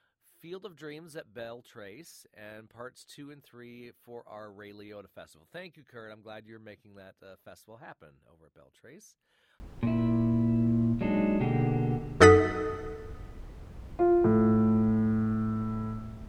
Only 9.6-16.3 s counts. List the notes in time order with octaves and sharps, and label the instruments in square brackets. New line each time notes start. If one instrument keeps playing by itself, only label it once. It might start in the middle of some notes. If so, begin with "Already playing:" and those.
[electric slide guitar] A#2 E4
F#3 G#3 D4 D#4
B2 D3 A#3 G4 G#4
[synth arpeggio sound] F#2 D#4 A4 F#5 D#6 B6
[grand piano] F4
A2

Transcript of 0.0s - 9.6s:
Field of Dreams at Beltrace and parts 2 and 3 for our Ray Liotta Festival. Thank you, Kurt. I'm glad you're making that uh, festival happen over at Beltrace.